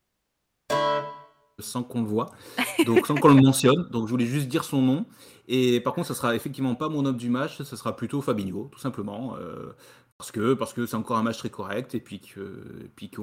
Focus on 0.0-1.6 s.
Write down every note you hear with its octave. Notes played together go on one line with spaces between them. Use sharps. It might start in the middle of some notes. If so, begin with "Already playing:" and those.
D3 A3 E4